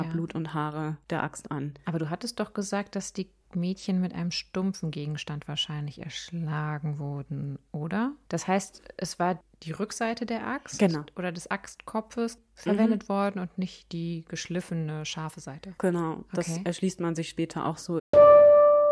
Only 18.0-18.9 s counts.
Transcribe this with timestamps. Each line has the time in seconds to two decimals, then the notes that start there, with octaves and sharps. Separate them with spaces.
18.13 D5